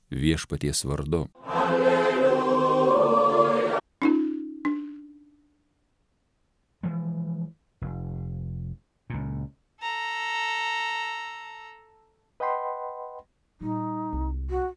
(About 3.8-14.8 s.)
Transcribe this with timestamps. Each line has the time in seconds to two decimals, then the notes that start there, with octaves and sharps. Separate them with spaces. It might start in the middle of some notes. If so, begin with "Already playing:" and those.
4.02 C#4 D#4 F4
4.65 D4
6.83 E3 F3 G#3
7.82 F1
9.10 C#2 A#2
9.81 A4 A#5
12.40 B4 D#5 F#5 G5 B5 C6
13.61 A#2 G3 D#4
14.13 C2 G#3
14.50 F#4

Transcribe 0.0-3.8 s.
viešpaties vardu. Alleluja,